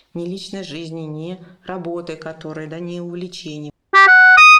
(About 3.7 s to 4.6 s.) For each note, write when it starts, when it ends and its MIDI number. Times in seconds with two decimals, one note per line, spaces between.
3.94 4.03 67
4.08 4.35 78
4.37 4.56 87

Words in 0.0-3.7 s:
Ни личной жизни, ни работы, которые, да, ни увлечений.